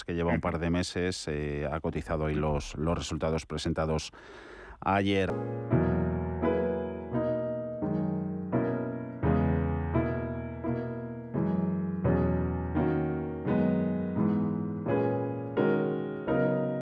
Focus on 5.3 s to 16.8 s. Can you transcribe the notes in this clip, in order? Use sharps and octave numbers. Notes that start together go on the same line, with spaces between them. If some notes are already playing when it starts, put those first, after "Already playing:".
Already playing: A#2 G#3 C#4 G#4 B4
E2 B2 F#3 A#3 E4
F#3 A#3 E4 G#4 B4
B2 A#3 D#4
F#2 D#3 G#3
B2 A#3 C#4 E4 A#4
E2 C#3 G#3 B3
B2 A#3 E4
B2 A#3 E4
F#2 E3 G#3
E2 B2 F#3 C#4 G#4
D#3 A#3 C#4 F#4
F#2 D#3 G#3 B3 D#4
G#2 E3 G#3 B3
A#2 G#3 C#4 G#4 B4
D#3 G#3 C#4 F#4 A#4
C#3 F#3 B3 D#4 A#4